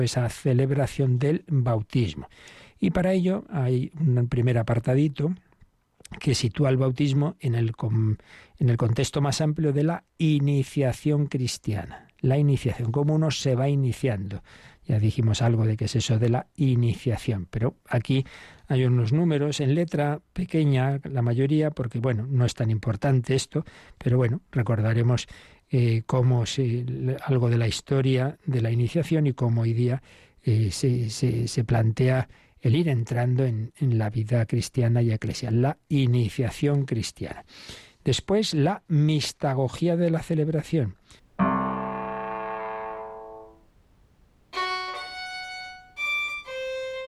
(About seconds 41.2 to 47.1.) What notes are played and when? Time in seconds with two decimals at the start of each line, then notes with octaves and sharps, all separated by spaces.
41.39 C2 A2
44.53 F#4
44.95 F#5
45.97 D6
46.46 C5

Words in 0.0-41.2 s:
esa celebración del bautismo. Y para ello hay un primer apartadito que sitúa el bautismo en el, en el contexto más amplio de la iniciación cristiana. la iniciación, cómo uno se va iniciando. Ya dijimos algo de qué es eso de la iniciación, pero aquí hay unos números en letra pequeña, la mayoría, porque bueno, no es tan importante esto, pero bueno, recordaremos eh, cómo se, algo de la historia de la iniciación y cómo hoy día eh, se, se, plantea el ir entrando en, en la vida cristiana y eclesial, la iniciación cristiana. Después, la mistagogía de la celebración.